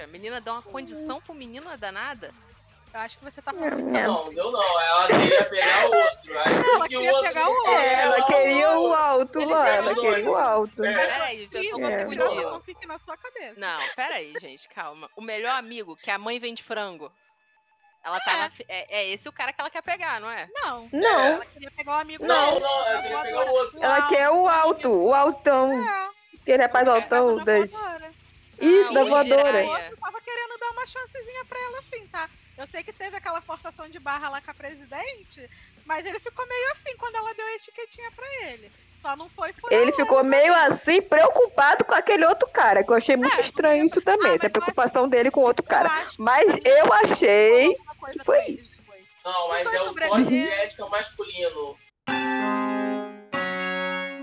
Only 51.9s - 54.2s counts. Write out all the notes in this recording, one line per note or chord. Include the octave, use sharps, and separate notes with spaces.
C4 G4 A5
G#3
F#3 C#4 C#5